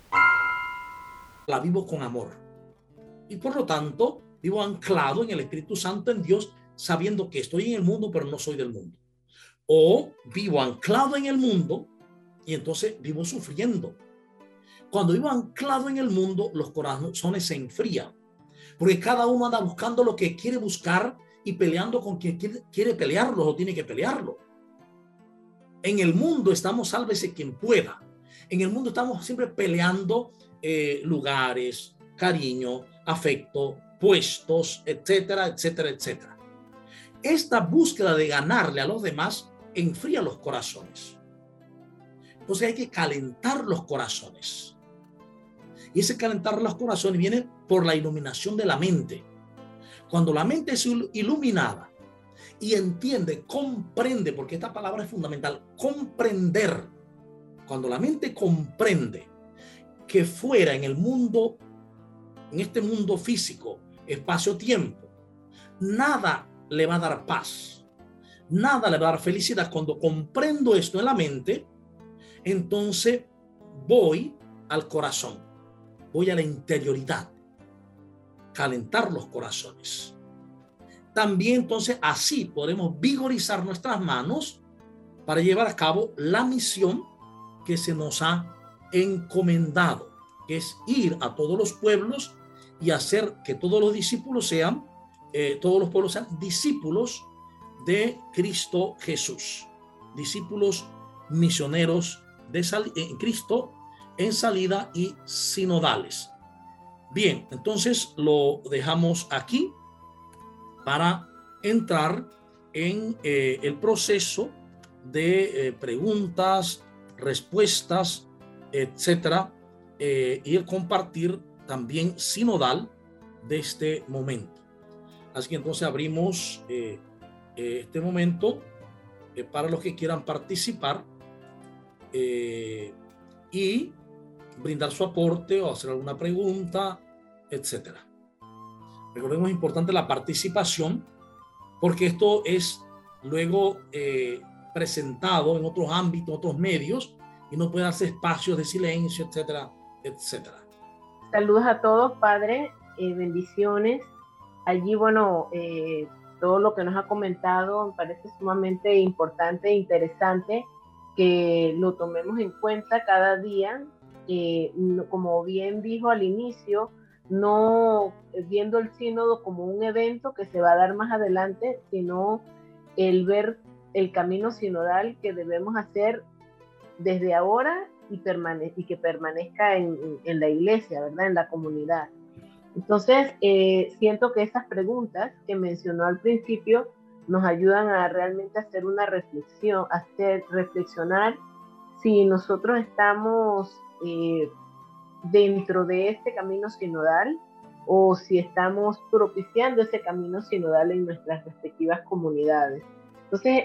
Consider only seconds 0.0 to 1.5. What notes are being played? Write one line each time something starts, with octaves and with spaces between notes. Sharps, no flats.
B5 C6 E6 F6 C7